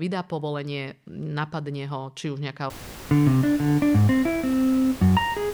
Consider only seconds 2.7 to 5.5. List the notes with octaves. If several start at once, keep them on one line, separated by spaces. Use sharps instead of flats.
D3
C3
D4
D3
D4
G#2
C4
E4
C4
F#2
A#5
G#4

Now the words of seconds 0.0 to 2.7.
vydá povolenie, napadne ho či už nejaká